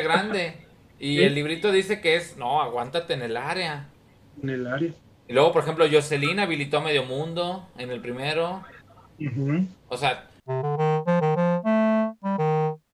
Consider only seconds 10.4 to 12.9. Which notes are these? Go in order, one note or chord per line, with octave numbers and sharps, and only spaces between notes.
C3
D3
D#3
F3
D#3
F3
A3
G3
D#3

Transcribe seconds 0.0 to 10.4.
grande. Y Sí. el librito dice que es, no, aguántate en el área. En el área. Y luego, por ejemplo, Jocelyn habilitó a medio mundo en el primero. O sea,